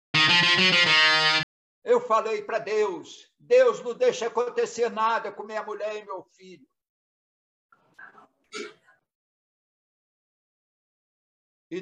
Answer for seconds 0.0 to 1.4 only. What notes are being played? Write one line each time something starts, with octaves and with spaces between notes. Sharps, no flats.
D#3
F3
F3
F#3
F3
D#3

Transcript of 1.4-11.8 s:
eu falei para Deus: Deus não deixa acontecer nada com minha mulher e meu filho. E